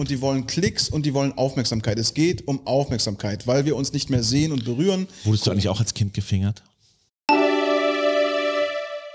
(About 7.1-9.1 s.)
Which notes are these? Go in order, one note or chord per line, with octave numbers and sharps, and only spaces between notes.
D4 F#4 G4 D5 E5 A5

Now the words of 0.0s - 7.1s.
und die wollen Klicks und die wollen Aufmerksamkeit. Es geht um Aufmerksamkeit, weil wir uns nicht mehr sehen und berühren. Wurdest du eigentlich auch als Kind gefingert?